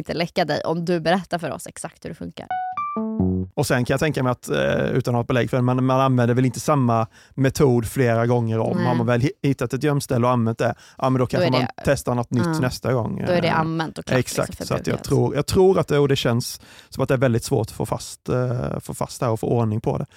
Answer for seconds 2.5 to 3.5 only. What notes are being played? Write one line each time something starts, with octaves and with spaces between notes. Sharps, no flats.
F#5
D6
A3
F#2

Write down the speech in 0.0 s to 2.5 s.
inte läcka dig om du berättar för oss exakt hur det funkar.